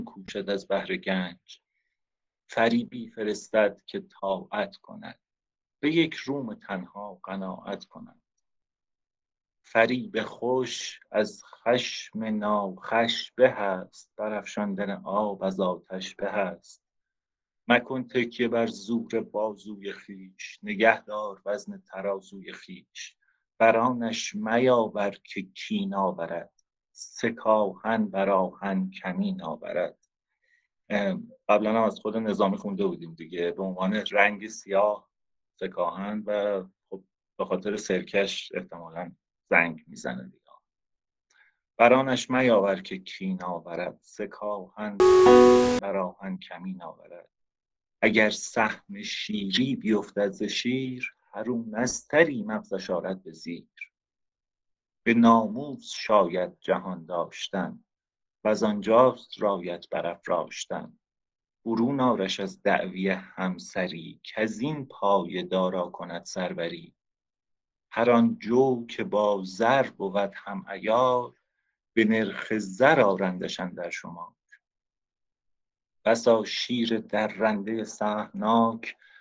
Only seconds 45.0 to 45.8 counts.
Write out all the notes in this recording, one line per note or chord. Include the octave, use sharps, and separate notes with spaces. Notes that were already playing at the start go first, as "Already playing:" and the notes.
Already playing: F#4 G#4
B3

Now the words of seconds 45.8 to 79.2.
بر آهن کمین آورد. اگر سهم شیری بیفتد ز شیر هرون نستری مغزش آرد به زیر. به ناموس شاید جهان داشتن وز آنجاست رایت برافراشتن. برون آرش از دعوی همسری کز این پایه دارا کند سروری. هر آن جو که با زر بود هم عیار به نرخ زر آرندش اندر شمار. بسا شیر درنده سهمناک